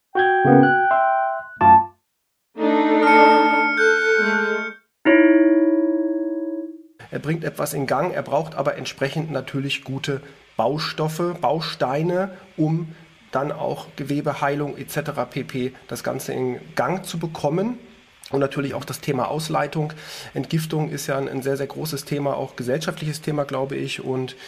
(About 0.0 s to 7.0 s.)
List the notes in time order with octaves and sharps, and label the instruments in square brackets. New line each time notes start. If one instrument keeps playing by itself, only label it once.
[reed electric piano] F#4 G6 G#6 [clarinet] G5
[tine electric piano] C#3 A#3 B3
F#6
[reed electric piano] E5 C6
[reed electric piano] F#2 F4 D6 [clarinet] A3 [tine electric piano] A5
[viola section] A3 D4 D#4
[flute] A5 [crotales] F6 C#7
[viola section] A4 [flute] F#6 [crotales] G6
[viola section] G#3 A3
[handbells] D#4 E4 C#5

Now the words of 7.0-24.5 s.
er bringt etwas in Gang, er braucht aber entsprechend natürlich gute Baustoffe, Bausteine, um dann auch Gewebeheilung etc. pp. das Ganze in Gang zu bekommen. Und natürlich auch das Thema Ausleitung. Entgiftung ist ja ein, ein, sehr, sehr großes Thema, auch gesellschaftliches Thema, glaube ich. Und